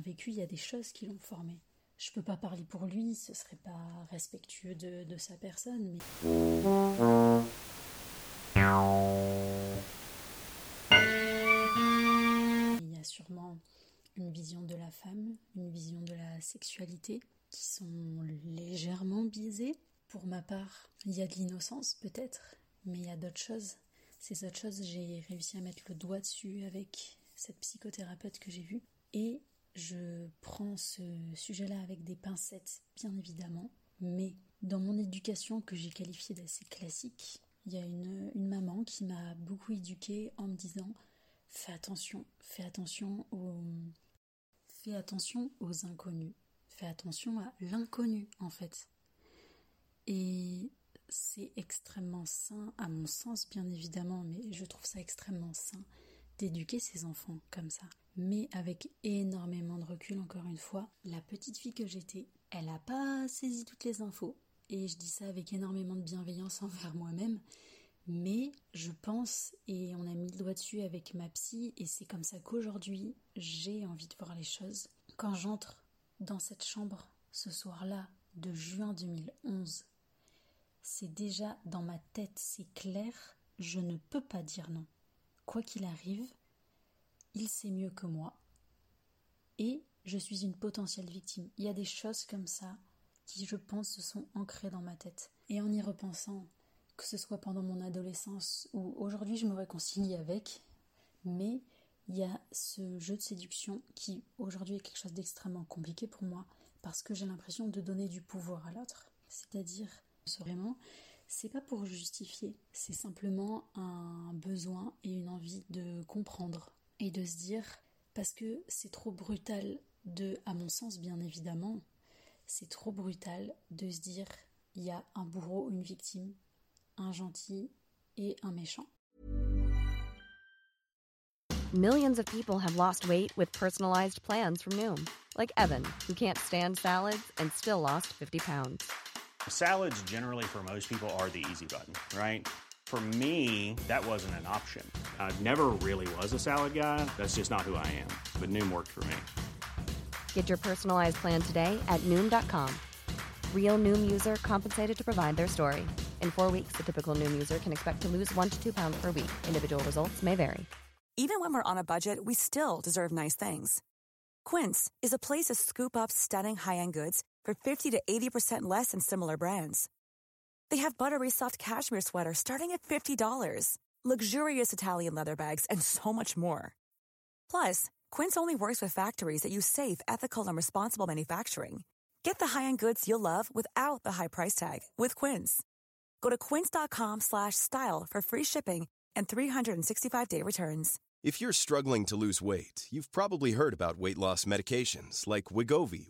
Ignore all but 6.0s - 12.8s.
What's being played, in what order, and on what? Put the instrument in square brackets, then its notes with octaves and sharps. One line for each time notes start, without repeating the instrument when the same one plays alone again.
[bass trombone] E2
G3
A#2
[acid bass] G2
[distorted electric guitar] A3 [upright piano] F#6 C7 F7
[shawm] D6
[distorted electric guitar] A#3